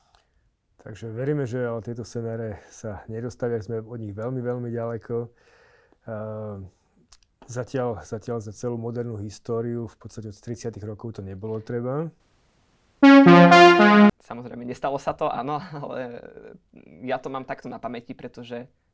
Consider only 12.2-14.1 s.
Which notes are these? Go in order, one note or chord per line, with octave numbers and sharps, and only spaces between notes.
C#4
F3
F4
G#3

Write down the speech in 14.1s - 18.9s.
Samozrejme, nestalo sa to, áno, ale ja to mám takto na pamäti, pretože